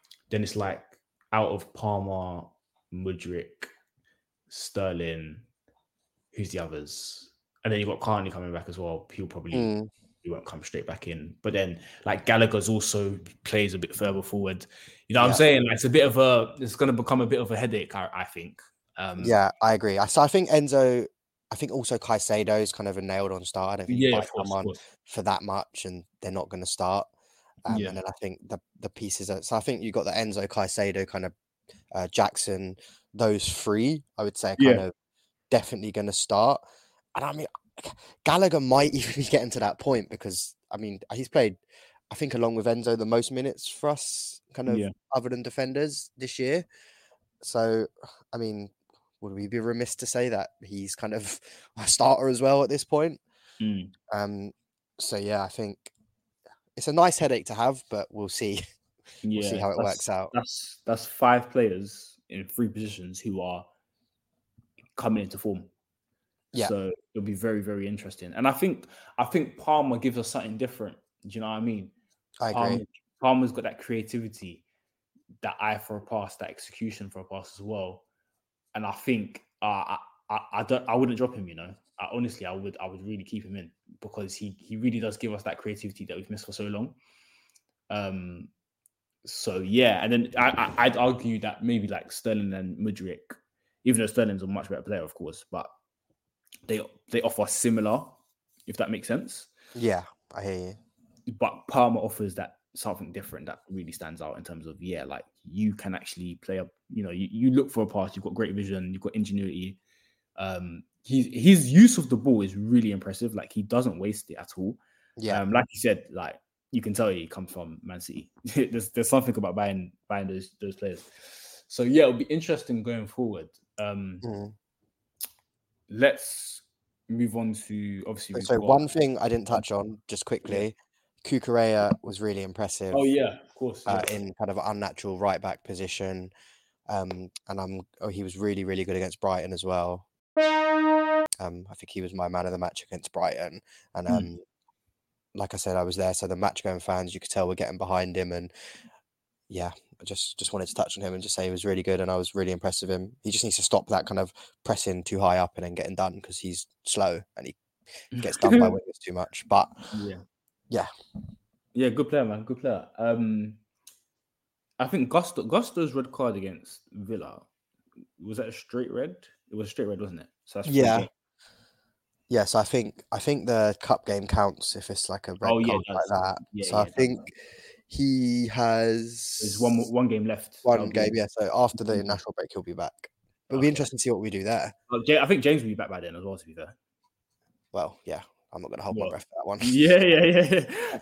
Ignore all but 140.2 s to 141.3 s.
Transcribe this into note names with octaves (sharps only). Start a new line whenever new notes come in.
D#4